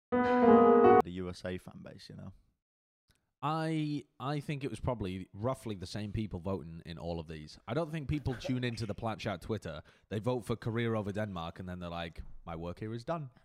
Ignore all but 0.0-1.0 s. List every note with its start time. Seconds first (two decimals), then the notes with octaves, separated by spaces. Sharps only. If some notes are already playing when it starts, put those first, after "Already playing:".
0.12 B3
0.42 A#3
0.48 G#3
0.84 F#4